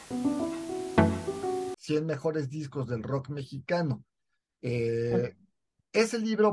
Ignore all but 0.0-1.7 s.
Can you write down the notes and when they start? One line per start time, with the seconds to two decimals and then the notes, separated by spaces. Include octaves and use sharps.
0.10 B3
0.25 D4
0.39 E4
0.69 F#4
0.98 F#2 E3 A3
1.27 G4
1.43 F#4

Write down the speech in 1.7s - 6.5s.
100 mejores discos del rock mexicano. Eh, ese libro,